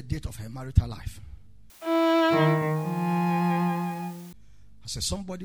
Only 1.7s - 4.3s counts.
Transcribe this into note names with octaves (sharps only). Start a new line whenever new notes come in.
E4
D#3
F3 G#5